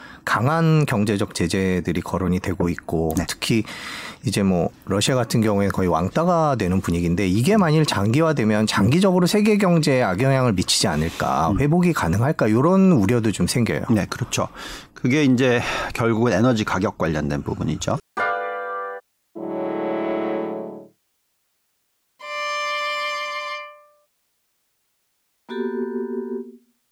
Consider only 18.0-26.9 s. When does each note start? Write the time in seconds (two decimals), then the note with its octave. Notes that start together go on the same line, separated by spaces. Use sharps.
18.17 G4 B4 D5 F5
19.37 A2 D3 F#3 G#3 A3 E4
22.26 D5 C6
25.49 A#3 B3 F#4 G4 A4